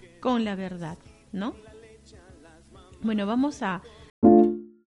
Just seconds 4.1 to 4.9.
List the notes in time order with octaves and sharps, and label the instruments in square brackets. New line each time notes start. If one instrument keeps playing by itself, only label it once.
[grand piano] A3 D4 F4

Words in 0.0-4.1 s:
con la verdad, ¿no? Bueno, vamos a,